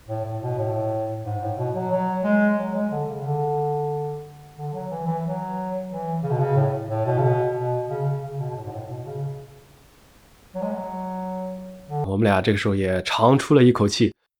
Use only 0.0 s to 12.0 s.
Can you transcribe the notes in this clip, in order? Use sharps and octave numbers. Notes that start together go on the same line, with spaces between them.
A2
A2
B2
A2
G#2
A2
B2
F#3
F#3
G#3
F#3
G#3
D3
C#3
D3
D3
F#3
E3
E3
F#3
E3
C#3
B2
C#3
A2
A2
B2
C#3
B2
B2
C#3
C#3
B2
B2
A2
G#2
A2
B2
C#3
F#3
G#3
F#3
D3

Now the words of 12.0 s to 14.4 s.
我们俩这个时候也长出了一口气。